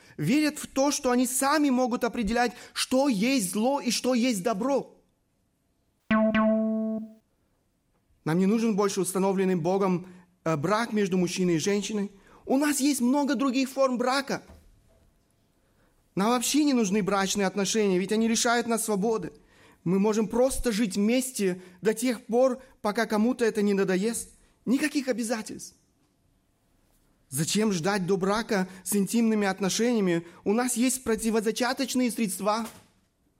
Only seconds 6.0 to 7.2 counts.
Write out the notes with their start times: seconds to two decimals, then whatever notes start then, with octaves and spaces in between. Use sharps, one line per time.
6.11 A3
6.34 A3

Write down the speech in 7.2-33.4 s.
Нам не нужен больше установленный Богом э, брак между мужчиной и женщиной. У нас есть много других форм брака. Нам вообще не нужны брачные отношения, ведь они лишают нас свободы. Мы можем просто жить вместе до тех пор, пока кому-то это не надоест. Никаких обязательств. Зачем ждать до брака с интимными отношениями? У нас есть противозачаточные средства.